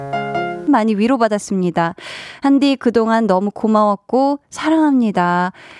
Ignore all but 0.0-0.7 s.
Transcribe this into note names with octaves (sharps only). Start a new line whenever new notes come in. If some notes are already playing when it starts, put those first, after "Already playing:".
Already playing: C#3
G#3 F5
F3 F5